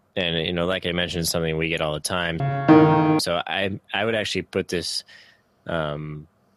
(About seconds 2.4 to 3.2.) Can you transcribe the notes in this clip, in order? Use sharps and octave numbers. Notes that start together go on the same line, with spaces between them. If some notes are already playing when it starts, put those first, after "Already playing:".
Already playing: C#3
D#3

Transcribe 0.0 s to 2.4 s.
and you know, like I mentioned, something we get all the time.